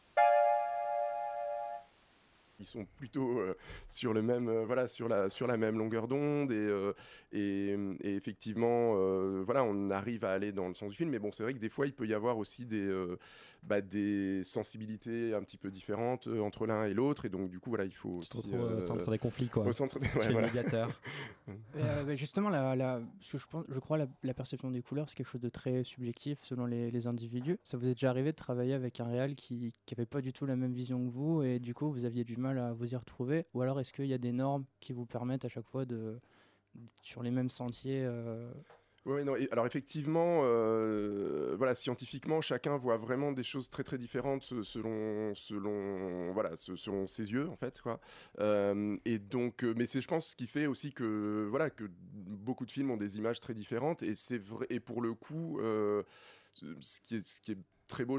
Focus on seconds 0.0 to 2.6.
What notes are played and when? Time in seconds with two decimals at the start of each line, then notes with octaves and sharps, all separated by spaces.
0.17 D5 F5 G#5